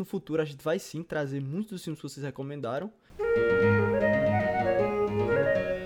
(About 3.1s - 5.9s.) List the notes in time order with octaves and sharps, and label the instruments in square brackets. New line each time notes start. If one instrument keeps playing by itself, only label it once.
[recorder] G#4
A#4
[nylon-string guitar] A#2
F#2
G#2
[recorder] G#4
A#4
C#5
[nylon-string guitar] G#2 [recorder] D#5
[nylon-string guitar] C#3
G#2
[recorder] F#5
[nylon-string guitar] F#2 [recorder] D#5
[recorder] F#5
[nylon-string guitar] A#2
[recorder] C#5
[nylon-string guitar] G#3 [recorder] G#4
[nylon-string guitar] G#2
[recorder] G#4
[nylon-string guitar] A#2
[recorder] A#4
[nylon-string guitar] C#3 [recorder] C#5
[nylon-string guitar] D#3 [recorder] D#5
[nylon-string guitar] F#3 [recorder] C#5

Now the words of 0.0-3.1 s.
No futuro a gente vai sim trazer muitos dos filmes que vocês recomendaram.